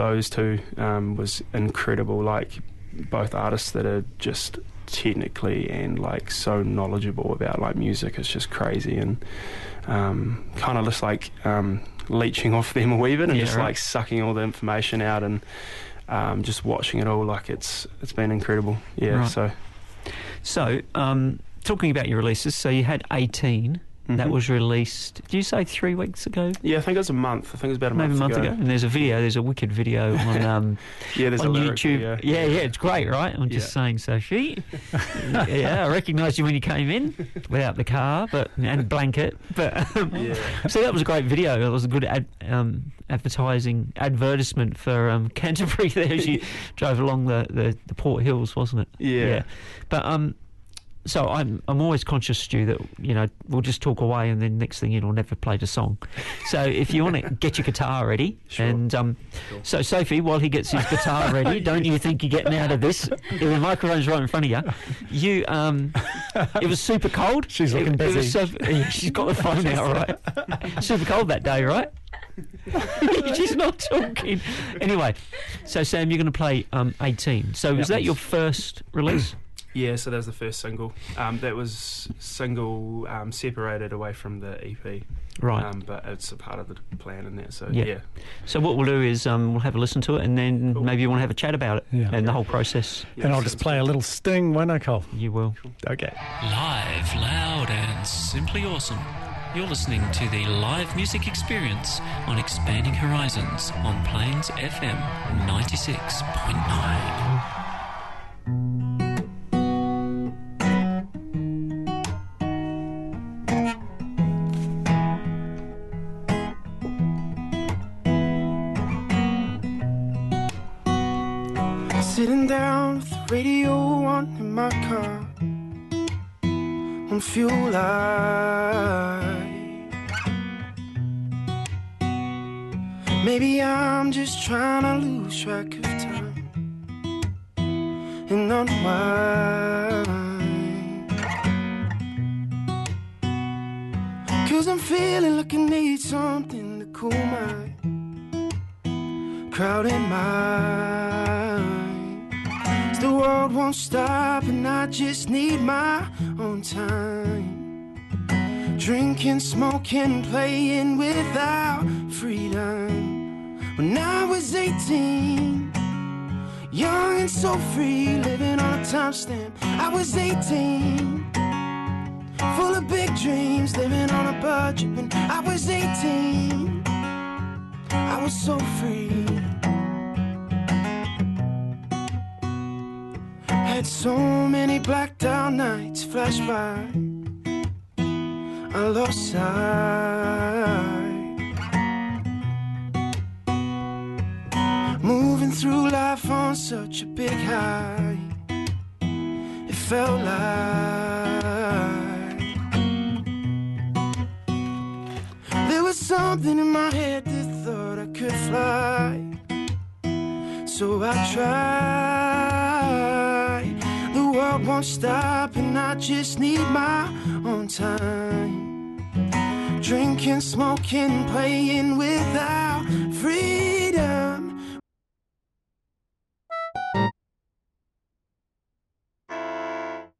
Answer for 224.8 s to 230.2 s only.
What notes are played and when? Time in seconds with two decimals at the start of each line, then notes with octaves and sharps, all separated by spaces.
226.51 E5
226.75 F#5 G5
226.94 A2 C3 G3 A#5
229.29 F2 E4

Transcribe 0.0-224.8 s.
those two was incredible. Like both artists that are just technically and like so knowledgeable about like music it's just crazy and um, kind of just like um, leeching off them a wee bit and Yeah, just right. like sucking all the information out and um, just watching it all. Like it's it's been incredible. Yeah. Right. So So, um, talking about your releases, so you had 18. That Mhm. was released, did you say three weeks ago? yeah, I think it was a month. I think it was about a Maybe a month, month ago. And there's a video, there's a wicked video on um, Yeah, there's on YouTube. video. Yeah, yeah, it's great, right? I'm just Yeah. saying, Sophie. yeah, I recognised you when you came in without the car, but and blanket. But um, Yeah. so that was a great video. It was a good ad, um, advertising advertisement for um, Canterbury there as you drove along the, the, the Port Hills, wasn't it? Yeah. But um, so I'm I'm always conscious, Stu, that you know we'll just talk away, and then next thing you know, we'll never play the song. So if you want to get your guitar ready, Sure. and um, so Sophie, while he gets his guitar ready, don't you think you're getting out of this? The microphone's right in front of you. You um, it was super cold. She's looking It- it was busy. so- yeah, she's got the phone out, right? super cold that day, right? She's not talking. Anyway, so Sam, you're going to play um, 18. So was Yep. that your first release? Yeah, so that was the first single. Um, that was single um, separated away from the EP. Right. Um, but it's a part of the plan in there. So Yeah. yeah. So what we'll do is um, we'll have a listen to it, and then Cool. maybe you want to have a chat about it Yeah. and the whole process. Yeah, and I'll just play a little sting, won't I, Cole? You will. Okay. Live, loud, and simply awesome. You're listening to the live music experience on Expanding Horizons on Plains FM 96.9. radio on in my car on fuel light. Maybe I'm just trying to lose track of time and unwind. Cause I'm feeling like I need something to cool my crowded mind. The world won't stop, and I just need my own time. Drinking, smoking, playing without freedom. When I was 18, young and so free, living on a timestamp. I was 18, full of big dreams, living on a budget. When I was 18, I was so free. Had so many blacked out nights flash by. I lost sight. Moving through life on such a big high. It felt like there was something in my head that thought I could fly. So I try. World won't stop, and I just need my own time. Drinking, smoking, playing without freedom.